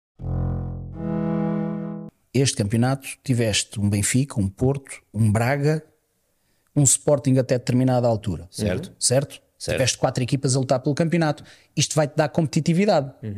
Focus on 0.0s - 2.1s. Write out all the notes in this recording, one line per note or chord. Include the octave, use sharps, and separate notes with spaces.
F1
E3 G#3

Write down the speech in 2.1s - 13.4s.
este campeonato, tiveste um Benfica, um Porto, um Braga, um Sporting até determinada altura. Certo. Certo? Certo. Tiveste quatro equipas a lutar pelo campeonato. Isto vai-te dar competitividade.